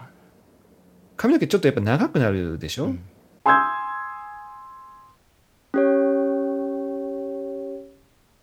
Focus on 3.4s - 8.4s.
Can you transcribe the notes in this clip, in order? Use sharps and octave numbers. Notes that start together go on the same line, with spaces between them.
G#5 C6 D#6 E6 G6 G#6
C#4 G4 C#5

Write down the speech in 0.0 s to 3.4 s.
は髪の毛ちょっとやっぱ長くなるでしい、ょ、うん。